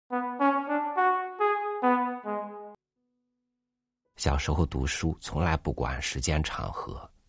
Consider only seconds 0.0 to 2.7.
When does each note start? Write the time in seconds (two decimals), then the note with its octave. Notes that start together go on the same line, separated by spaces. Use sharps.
0.11 B3
0.40 C#4
0.68 D4
0.97 F#4
1.40 G#4
1.83 B3
2.25 G#3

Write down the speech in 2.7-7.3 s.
小时候读书，从来不管时间场合，